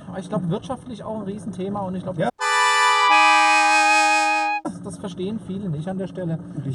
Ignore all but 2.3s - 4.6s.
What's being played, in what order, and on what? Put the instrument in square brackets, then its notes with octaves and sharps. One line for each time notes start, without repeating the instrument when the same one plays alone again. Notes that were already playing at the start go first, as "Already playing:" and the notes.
[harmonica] G#4 B4 A5 [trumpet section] B5 D6
[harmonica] D#4 [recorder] G#5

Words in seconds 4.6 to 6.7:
das, das verstehen viele nicht an der Stelle, Richtig.